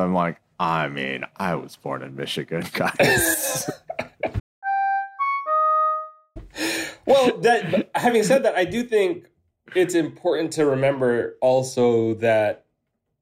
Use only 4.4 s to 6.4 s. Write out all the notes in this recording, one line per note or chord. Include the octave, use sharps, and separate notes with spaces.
G5
C#6
D#5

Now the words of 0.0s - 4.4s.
I'm like, I mean, I was born in Michigan, guys.